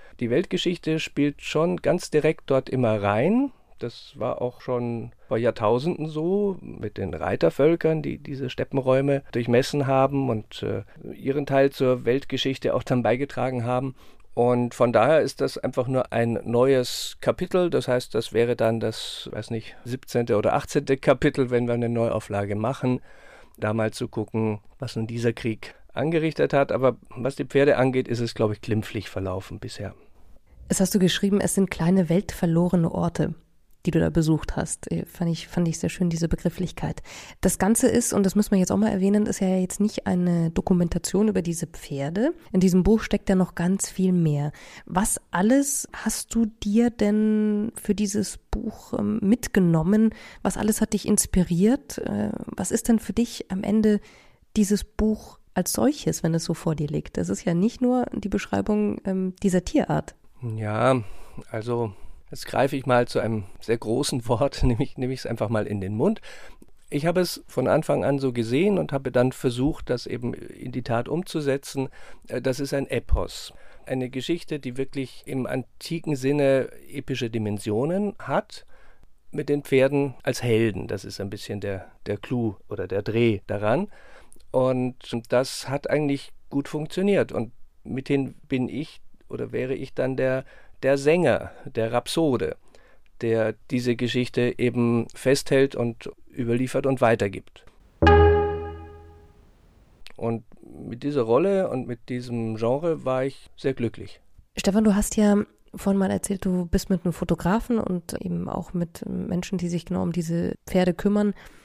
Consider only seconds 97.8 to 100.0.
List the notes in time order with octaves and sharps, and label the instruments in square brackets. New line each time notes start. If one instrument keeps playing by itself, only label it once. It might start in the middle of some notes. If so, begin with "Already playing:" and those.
[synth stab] E2 G#4